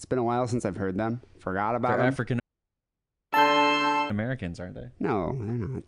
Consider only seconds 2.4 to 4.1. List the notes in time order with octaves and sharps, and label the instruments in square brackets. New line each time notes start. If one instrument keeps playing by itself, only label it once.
[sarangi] D3 [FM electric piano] A5 G6 [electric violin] C6 E6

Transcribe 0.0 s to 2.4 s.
been a while since I've heard them. Forgot about they're them. African